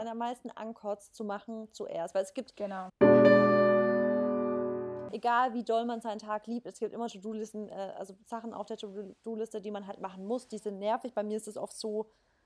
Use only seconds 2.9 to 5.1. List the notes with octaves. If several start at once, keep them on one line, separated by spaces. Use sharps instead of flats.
B2 G#3 D4 D5
D5